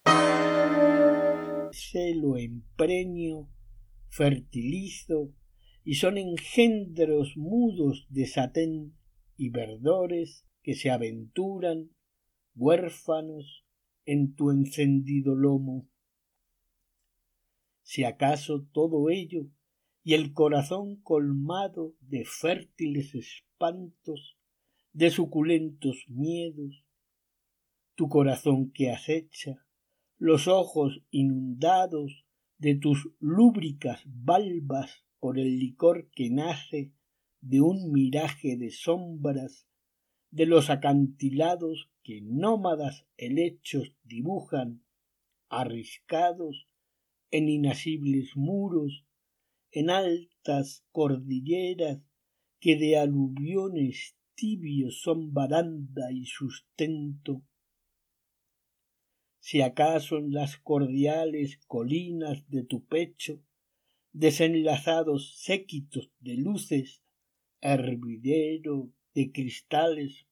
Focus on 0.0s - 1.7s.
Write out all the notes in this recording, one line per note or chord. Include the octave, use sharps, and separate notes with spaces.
E2 D4 D#4 D5 D#5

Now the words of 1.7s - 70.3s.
celo empreño, fertilizo, y son engendros mudos de satén y verdores que se aventuran, huérfanos, en tu encendido lomo. Si acaso todo ello y el corazón colmado de fértiles espantos, de suculentos miedos, tu corazón que acecha, los ojos inundados de tus lúbricas valvas por el licor que nace de un miraje de sombras, de los acantilados que nómadas helechos dibujan, arriscados en inasibles muros, en altas cordilleras que de aluviones tibios son baranda y sustento, si acaso en las cordiales colinas de tu pecho, desenlazados séquitos de luces, hervidero de cristales